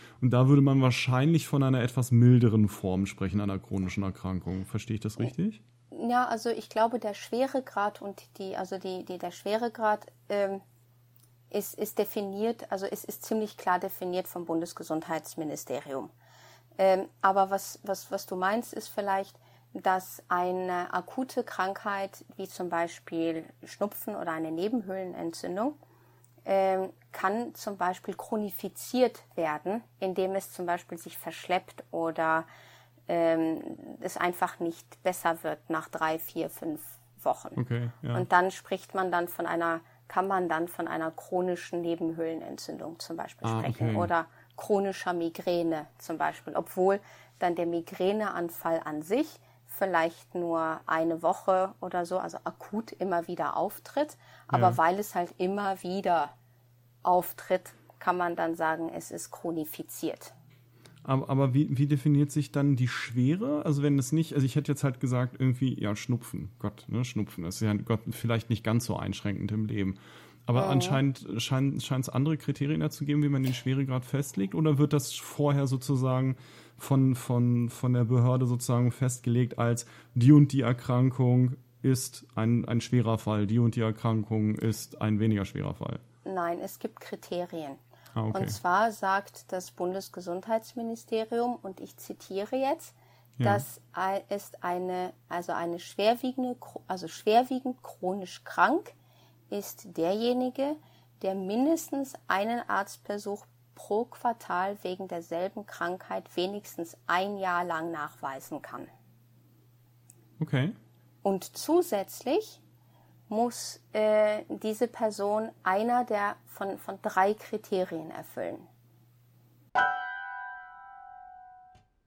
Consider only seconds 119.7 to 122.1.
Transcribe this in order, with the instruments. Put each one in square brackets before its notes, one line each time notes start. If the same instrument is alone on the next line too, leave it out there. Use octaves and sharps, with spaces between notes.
[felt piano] F#5 G5 B5 E6 F#6 G6